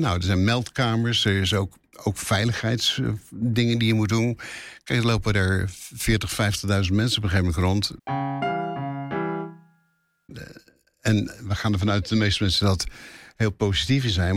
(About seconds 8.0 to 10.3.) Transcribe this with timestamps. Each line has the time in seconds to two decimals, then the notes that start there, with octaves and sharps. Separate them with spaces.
8.07 C#3 G5
8.42 E3 G3 F5
8.76 C#3
9.11 E3 G3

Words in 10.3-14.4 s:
Eh, En we gaan ervan uit dat de meeste mensen dat heel positief zijn.